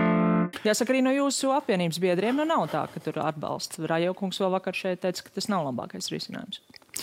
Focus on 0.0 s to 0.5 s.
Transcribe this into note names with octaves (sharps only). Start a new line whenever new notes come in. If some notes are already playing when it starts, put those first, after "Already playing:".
Already playing: F3 A3 D4